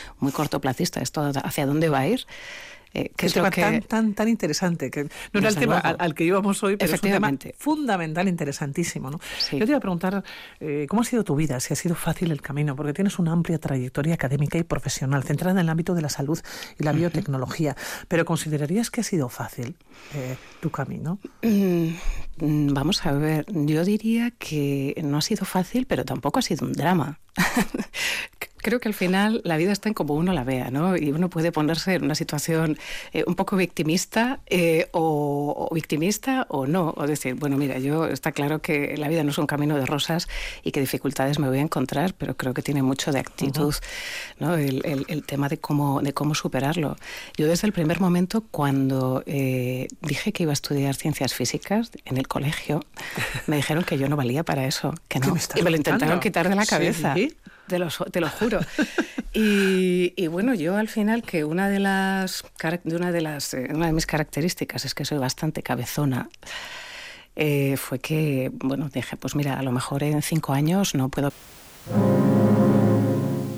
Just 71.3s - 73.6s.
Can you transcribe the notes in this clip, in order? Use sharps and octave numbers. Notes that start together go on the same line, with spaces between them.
A2 C#3 F3 G3 G#3 C4